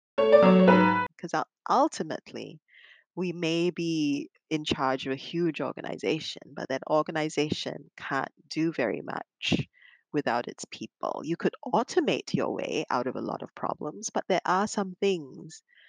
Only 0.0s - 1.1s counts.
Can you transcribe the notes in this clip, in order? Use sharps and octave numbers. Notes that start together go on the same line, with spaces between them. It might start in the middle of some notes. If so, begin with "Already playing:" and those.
A3 C#5
D5
F#3 C#5
C#5
G#2 B4